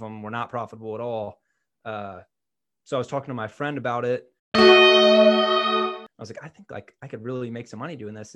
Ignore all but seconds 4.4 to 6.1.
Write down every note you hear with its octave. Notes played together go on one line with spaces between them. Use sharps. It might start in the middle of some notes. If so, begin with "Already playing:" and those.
A3 F#4 D#5